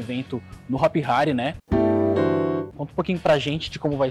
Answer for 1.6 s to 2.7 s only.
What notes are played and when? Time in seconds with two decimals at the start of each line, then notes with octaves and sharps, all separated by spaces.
1.72 G2 G3 A3 B3 E4 G4
2.16 D3 E3 F#4 C5